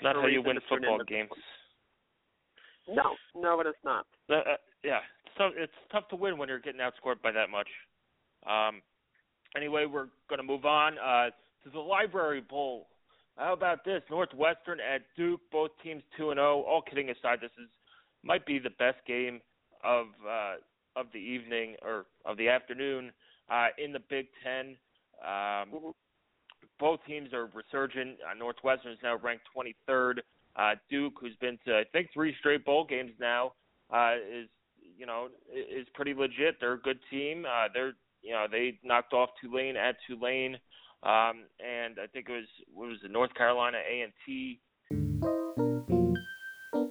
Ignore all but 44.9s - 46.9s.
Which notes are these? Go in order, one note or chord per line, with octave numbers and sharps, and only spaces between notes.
D#2 G#2 D3
E4 C5 D#5
B2 D4 A#4
F2 B2 F3 F#3 A#3 F4
G6
B3 D4 A#4